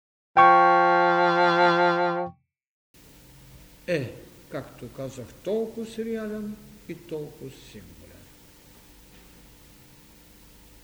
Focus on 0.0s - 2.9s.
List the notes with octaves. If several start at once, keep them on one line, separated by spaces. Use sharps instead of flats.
F3 G5 C#6